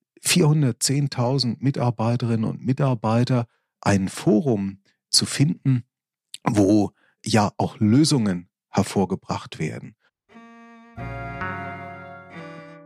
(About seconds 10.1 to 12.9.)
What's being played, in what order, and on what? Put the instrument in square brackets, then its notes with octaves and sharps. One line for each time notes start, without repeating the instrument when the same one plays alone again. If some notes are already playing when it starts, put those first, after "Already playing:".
[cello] A#3
[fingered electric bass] A#1 A#2 [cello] C#3 F3 [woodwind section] F#4 C#5 F5
[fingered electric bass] G2 [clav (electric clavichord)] F#3
[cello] E3 D4